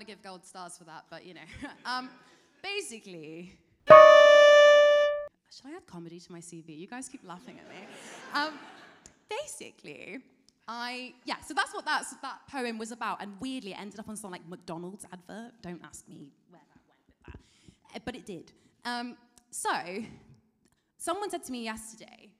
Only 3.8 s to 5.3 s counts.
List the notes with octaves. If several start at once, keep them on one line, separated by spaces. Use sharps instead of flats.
D5 D#5 C#6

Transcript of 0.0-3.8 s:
give gold stars for that, but you know. Um, basically,